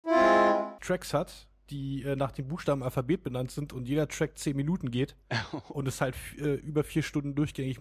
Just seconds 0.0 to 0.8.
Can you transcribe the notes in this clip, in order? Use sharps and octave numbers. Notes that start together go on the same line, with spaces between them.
G#3 C4 E4 F4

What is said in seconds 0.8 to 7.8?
Tracks hat, die äh, nach dem Buchstaben Alphabet benannt sind und jeder Track 10 Minuten geht und es halt äh, über vier Stunden durchgängig